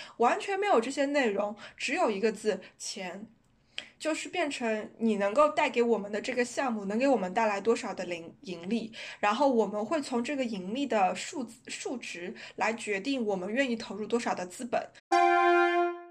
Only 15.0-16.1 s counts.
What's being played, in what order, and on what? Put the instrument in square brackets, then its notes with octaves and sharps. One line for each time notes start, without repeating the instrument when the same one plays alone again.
[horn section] F4 [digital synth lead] G5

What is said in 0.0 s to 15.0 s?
完全没有这些内容，只有一个字：钱。就是变成你能够带给我们的这个项目能给我们带来多少的盈盈利，然后我们会从这个盈利的数数值来决定我们愿意投入多少的资本，